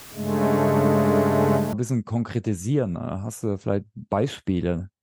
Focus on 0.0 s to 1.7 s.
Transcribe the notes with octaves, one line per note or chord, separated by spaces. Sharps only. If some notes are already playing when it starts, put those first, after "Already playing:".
G2 C#3 G#3 A3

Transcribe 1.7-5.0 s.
ein bisschen konkretisieren. Hast du vielleicht Beispiele?